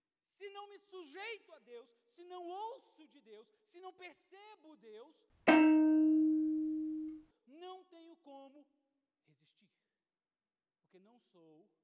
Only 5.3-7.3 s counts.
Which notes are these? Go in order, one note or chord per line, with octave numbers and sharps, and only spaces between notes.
D#4 E5